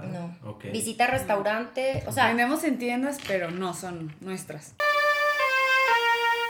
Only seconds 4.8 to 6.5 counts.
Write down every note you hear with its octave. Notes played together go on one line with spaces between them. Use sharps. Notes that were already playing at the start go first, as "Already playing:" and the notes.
Already playing: D5
C5
A#4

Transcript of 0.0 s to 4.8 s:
no. Ok. Visita restaurante, o sea, Vendemos en tiendas, pero no son nuestras.